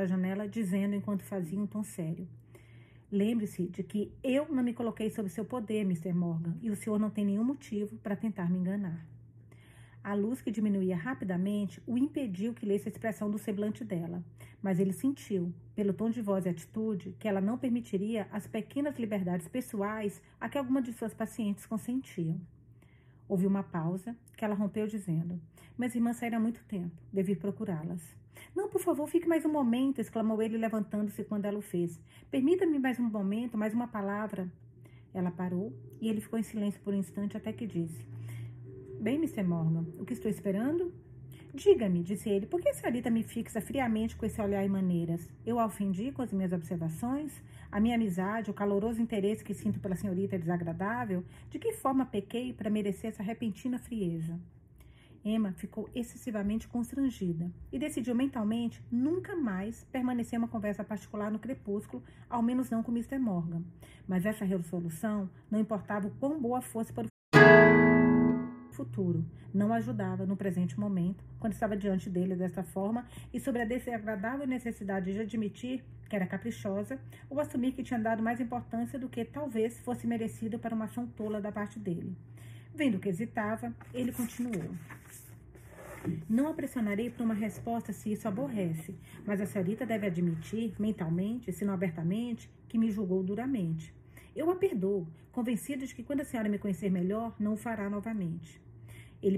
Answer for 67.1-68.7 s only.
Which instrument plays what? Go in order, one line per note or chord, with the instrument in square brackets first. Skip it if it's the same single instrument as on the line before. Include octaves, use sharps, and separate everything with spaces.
[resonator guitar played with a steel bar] E2 A2 B3 E4 G#4 A#5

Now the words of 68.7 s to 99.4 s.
futuro, não ajudava no presente momento, quando estava diante dele desta forma e sobre a desagradável necessidade de admitir que era caprichosa ou assumir que tinha dado mais importância do que talvez fosse merecido para uma ação tola da parte dele. Vendo que hesitava, ele continuou. Não a pressionarei por uma resposta se isso aborrece, mas a senhorita deve admitir, mentalmente, se não abertamente, que me julgou duramente. Eu a perdoo, convencido de que quando a senhora me conhecer melhor, não o fará novamente. Ele